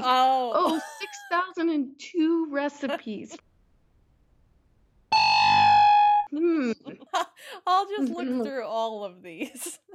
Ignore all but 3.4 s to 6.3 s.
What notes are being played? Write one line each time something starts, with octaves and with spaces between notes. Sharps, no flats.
G#5 A5